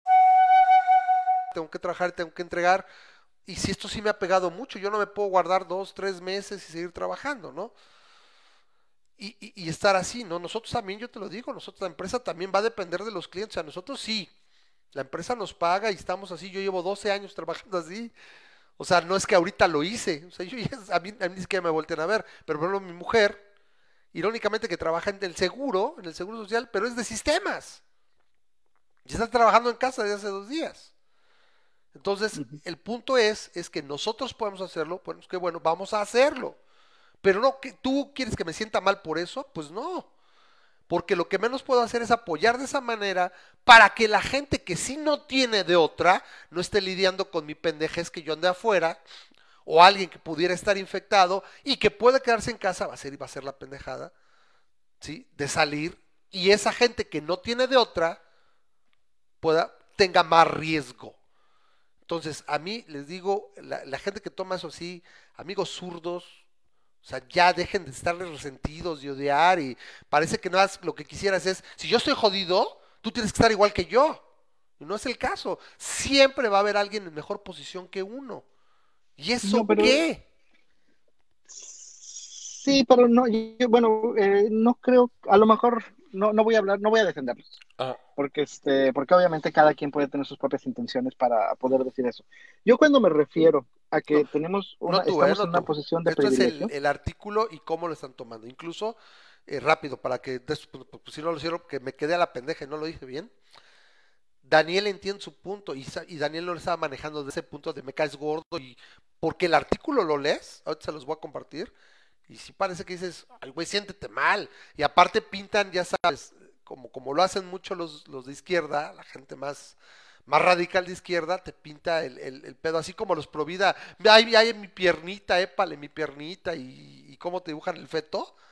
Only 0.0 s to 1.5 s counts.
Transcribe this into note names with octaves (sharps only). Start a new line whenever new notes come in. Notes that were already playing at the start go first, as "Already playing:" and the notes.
F#5